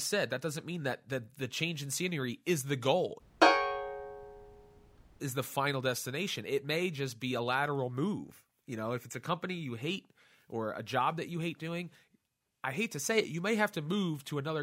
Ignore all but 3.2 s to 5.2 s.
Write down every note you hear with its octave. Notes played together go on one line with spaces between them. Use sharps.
G#4 A#4 C#5 F#5 G5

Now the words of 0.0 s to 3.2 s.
said, that doesn't mean that the, the change in scenery is the goal,